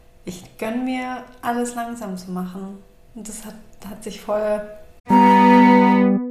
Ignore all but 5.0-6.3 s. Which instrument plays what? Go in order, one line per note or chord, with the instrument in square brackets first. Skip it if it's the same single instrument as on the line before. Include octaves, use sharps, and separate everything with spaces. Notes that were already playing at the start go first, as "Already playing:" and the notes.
[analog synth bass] G3 [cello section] B3 [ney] A#5